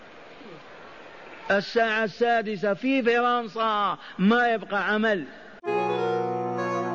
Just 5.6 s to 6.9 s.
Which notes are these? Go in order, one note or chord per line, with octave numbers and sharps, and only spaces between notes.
B2 F#3 B3 F4 G#4
C#5
B4
A#4
C#5